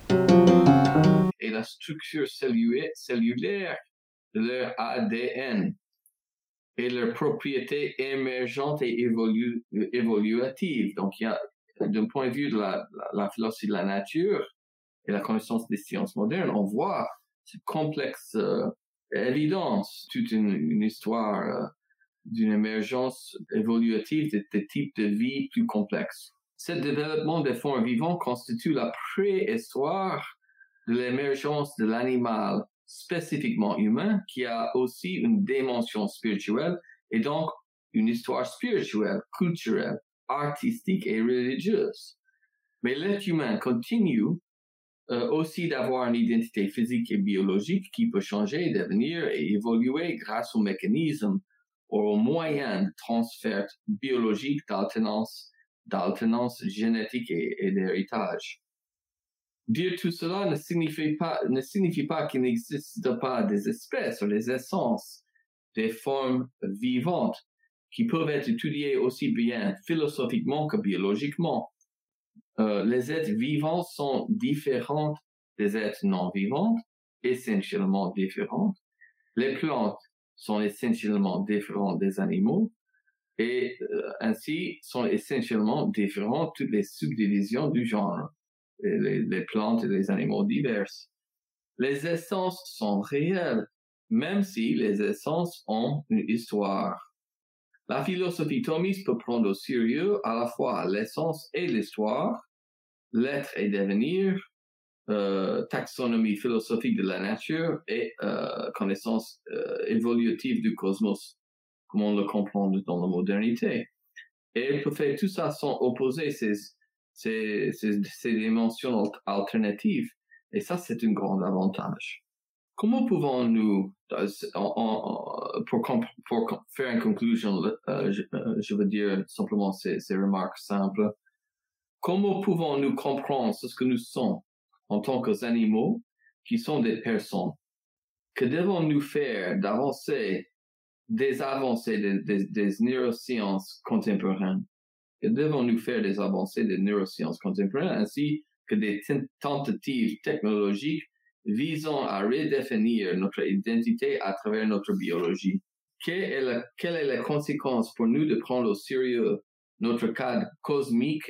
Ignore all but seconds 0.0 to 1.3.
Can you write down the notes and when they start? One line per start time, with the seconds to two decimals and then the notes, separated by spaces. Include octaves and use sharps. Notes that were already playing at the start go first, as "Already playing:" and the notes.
0.10 C3 F#3
0.28 F3 F#3
0.47 F3 C4
0.66 C#3 F#4
0.85 C3
0.95 D#3
1.04 F#3